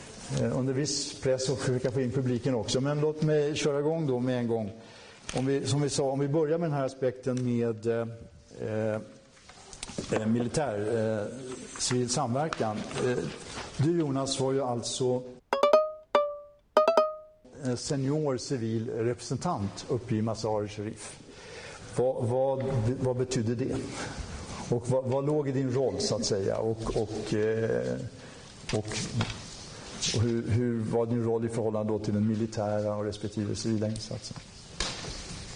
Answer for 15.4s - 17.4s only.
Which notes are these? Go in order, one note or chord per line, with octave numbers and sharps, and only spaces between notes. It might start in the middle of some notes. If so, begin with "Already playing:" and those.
C#5
D5
D#5
D5
D#5
E5
D#5